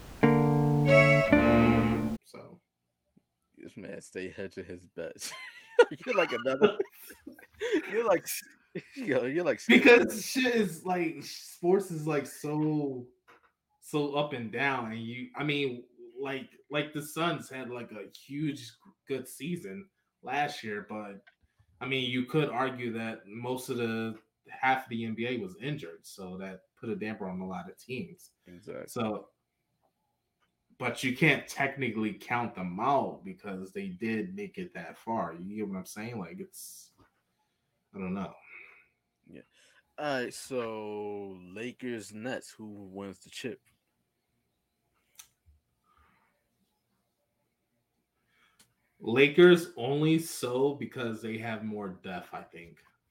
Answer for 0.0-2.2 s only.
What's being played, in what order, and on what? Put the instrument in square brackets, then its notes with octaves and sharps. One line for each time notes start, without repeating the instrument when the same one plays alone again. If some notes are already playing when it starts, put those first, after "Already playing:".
[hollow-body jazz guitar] D3 A#3
[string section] C#5 E5
[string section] D2 A#2 [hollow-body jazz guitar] D4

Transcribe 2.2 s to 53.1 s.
So This man stay hedging his bets. you're like another. you're like, yo, you're like because shit is like sports is like so so up and down. And you I mean, like like the Suns had like a huge good season last year, but I mean you could argue that most of the half of the NBA was injured, so that put a damper on a lot of teams. Exactly. So, but you can't technically count them out because they did make it that far. You get what I'm saying? Like it's, I don't know. Yeah. All right. So Lakers Nets. Who wins the chip? Lakers only so because they have more depth, I think,